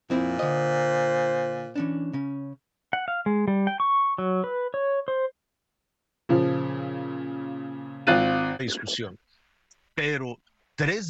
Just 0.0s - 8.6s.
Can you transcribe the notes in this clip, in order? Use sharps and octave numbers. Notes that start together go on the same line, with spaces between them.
F2 A#2 C4 E4
D3 C5 D#5
E3 C#4 D4
C#3 C#4
F#5
F5
G#3
G3
G5
C#6
F#3
B4
C#5
C5
A#2 C#3 F3
G#1 C4 F4 F#6 A6 D#7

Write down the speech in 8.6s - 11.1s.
discusión. Pero tres